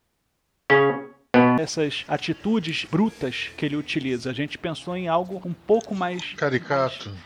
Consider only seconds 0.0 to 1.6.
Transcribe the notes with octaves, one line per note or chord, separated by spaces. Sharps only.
C#3 C#4
B2 B3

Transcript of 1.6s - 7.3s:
essas atitudes brutas que ele utiliza. A gente pensou em algo um pouco mais caricato caricato.